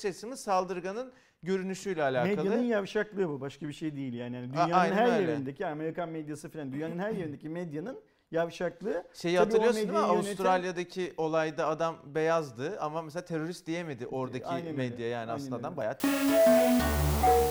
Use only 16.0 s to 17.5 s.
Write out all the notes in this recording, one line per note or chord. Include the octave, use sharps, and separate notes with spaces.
C#4 D#5 A5
E4 A4
B3 A4
D2 F#4 G4 C#5
A#4 F#5